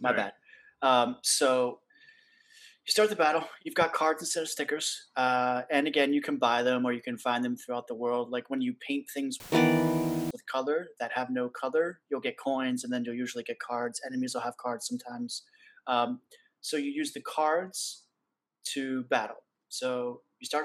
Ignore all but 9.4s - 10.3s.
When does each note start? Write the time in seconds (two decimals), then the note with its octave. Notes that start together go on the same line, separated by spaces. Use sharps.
9.52 D#3 E3 B3 D5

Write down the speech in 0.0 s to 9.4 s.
my Right. bad. Um, so you start the battle. You've got cards instead of stickers, uh, and again, you can buy them or you can find them throughout the world. Like when you paint things